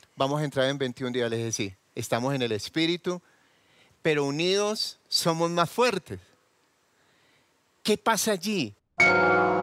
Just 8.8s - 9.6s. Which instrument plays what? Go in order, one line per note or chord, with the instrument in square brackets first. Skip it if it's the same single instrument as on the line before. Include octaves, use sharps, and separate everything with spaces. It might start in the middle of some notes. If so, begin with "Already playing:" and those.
[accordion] G#2 E3 F#3 [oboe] F5 [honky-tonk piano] C#7